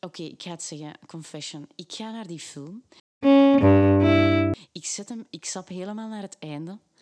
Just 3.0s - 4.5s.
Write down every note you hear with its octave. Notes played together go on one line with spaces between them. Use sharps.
C#4
G2
E4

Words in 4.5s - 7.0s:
Ik zet hem, ik stap helemaal naar het einde.